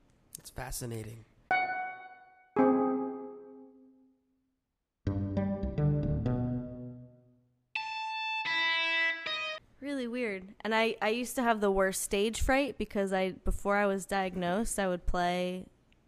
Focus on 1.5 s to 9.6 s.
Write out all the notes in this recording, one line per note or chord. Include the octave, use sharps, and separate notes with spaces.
F#5
C4 G#4
G2
G3
C2
D3
D1
B2
A5
E4
D#5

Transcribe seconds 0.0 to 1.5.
It's fascinating.